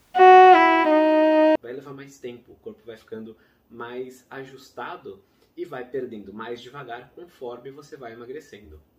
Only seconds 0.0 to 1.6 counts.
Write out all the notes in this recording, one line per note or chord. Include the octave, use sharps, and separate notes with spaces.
F#4
E4
D#4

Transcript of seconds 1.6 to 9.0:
Vai levar mais tempo, o corpo vai ficando mais ajustado e vai perdendo mais devagar conforme você vai emagrecendo.